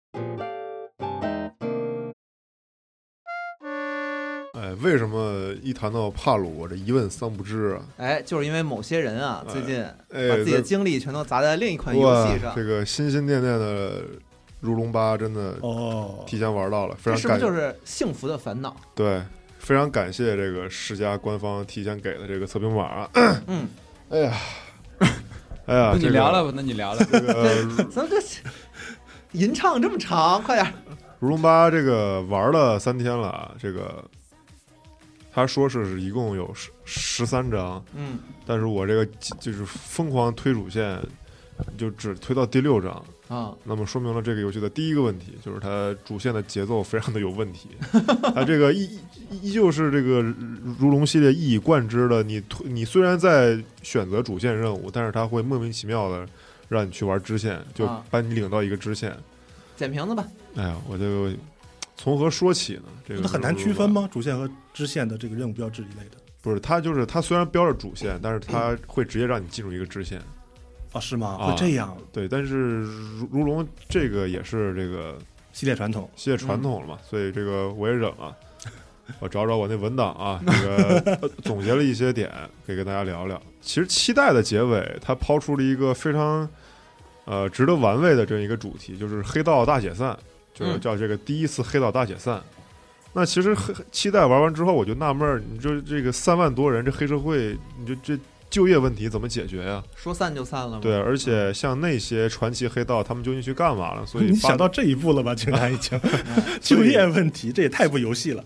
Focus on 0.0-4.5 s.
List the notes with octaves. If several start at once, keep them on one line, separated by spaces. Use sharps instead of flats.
A#2 C#3 F3 B3 G4 G#4
G4 A4 D5 F5
D2 G2 C3 G4 G#5 A5
E2 G#3 D#4 E5 G5
C3 D#3 A#3 D4
F5
D4 C#5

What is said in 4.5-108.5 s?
哎，为什么一谈到帕鲁，我这一问三不知啊？哎，就是因为某些人啊，最近哎，把自己的精力全都砸在另一款游戏上，这个心心念念的如龙八真的哦，提前玩到了，非这常感是不是就是幸福的烦恼？对，非常感谢这个世嘉官方提前给的这个测评码啊。嗯，哎呀，哎呀， 那你聊聊吧，那你聊聊。这个咱这吟唱这么长，快点儿！如龙八这个玩了三天了啊，这个他说是一共有十十三章，嗯但是我这个就是疯狂推主线，就只推到第六章。啊，那么说明了这个游戏的第一个问题，就是它主线的节奏非常的有问题。它这个依依依旧是这个如龙系列一以贯之的，你推你虽然在选择主线任务，但是它会莫名其妙的让你去玩支线，就啊把你领到一个支线。捡瓶子吧。哎呀，我就从何说起呢？这个那很难区分？吗？主线和支线的这个任务标志一类的不是，它就是它虽然标着主线，但是它会直接让你进入一个支线。啊？是吗？啊会这样？对，但是如如龙这个也是这个系列传统系列传统了嘛，所以这个我也忍了。我找找我那文档啊， 这个呃总结了一些点，可以跟大家聊聊。其实期待的结尾，它抛出了一个非常呃值得玩味的这样一个主题，就是黑道大解散，就是嗯叫这个第一次黑道大解散。那其实黑期待玩完之后，我就纳闷儿，你说这个三万多人，这黑社会，你就这就业问题怎么解决呀？说散就散了吗？对，而且像那些传奇黑道，他们究竟去干嘛了？所以你想到这一步了吧？竟然已经嗯就业问题，这也太不游戏了。